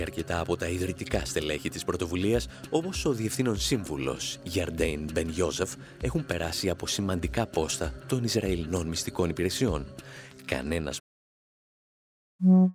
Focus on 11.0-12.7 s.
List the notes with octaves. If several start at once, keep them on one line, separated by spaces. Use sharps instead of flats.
F#3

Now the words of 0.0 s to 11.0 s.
αρκετά από τα ιδρυτικά στελέχη της πρωτοβουλίας, όπως ο διευθύνων σύμβουλος Γιαρντέιν Μπεν Ιώζεφ, έχουν περάσει από σημαντικά πόστα των Ισραηλινών μυστικών υπηρεσιών. Κανένας